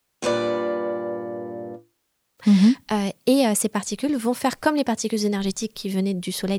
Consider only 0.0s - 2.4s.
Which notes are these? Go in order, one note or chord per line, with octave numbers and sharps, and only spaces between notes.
G2 A#2 B4 D5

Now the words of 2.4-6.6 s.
Mhm. Euh, et euh, ces particules vont faire comme les particules énergétiques qui venaient du Soleil